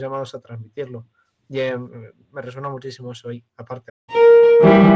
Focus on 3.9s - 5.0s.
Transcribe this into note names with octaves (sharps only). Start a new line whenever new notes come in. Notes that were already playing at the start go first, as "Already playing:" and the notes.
A#4
E3 G3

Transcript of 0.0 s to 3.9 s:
llamados a transmitirlo. Y eh, me resuena muchísimo eso hoy, aparte